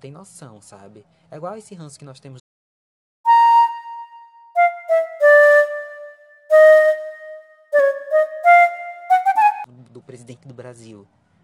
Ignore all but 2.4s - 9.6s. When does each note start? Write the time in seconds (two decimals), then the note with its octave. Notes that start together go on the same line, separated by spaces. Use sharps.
3.26 A#5
4.56 F5
4.89 E5
5.21 D5
6.51 D#5
7.73 D5
7.80 C#5
8.12 D#5
8.45 F5
9.10 F#5
9.26 G5
9.37 A5
9.42 G#5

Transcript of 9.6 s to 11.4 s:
do, do presidente do Brasil.